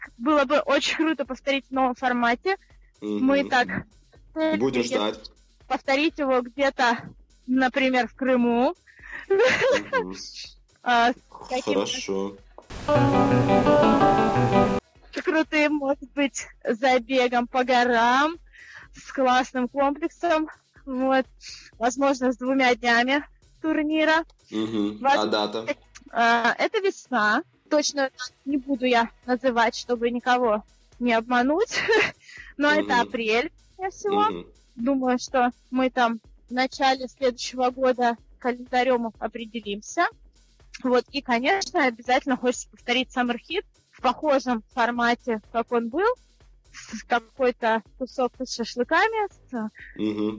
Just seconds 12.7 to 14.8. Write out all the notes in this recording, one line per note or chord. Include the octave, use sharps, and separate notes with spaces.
D4
B2 C#4
G3 B3
B2
G3 B3
D3 D4
A3 C#4 E4
D3 E4 G4
A3
B2
G3 B3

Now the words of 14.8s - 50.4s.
Крутым, может быть, забегом по горам с классным комплексом. Вот. Возможно, с двумя днями турнира. Угу. А дата? А, это весна. Точно не буду я называть, чтобы никого не обмануть. Но угу. это апрель, скорее всего. Угу. Думаю, что мы там в начале следующего года календарем определимся. Вот, и, конечно, обязательно хочется повторить Summer Hit в похожем формате, как он был, с какой-то кусок с шашлыками, с угу.